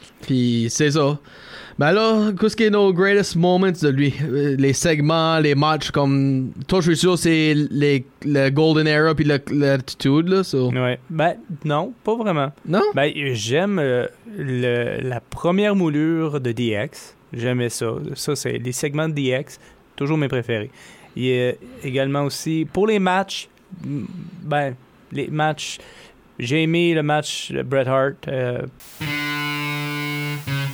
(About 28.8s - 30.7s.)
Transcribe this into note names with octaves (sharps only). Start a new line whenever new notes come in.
D#3
D3
C#3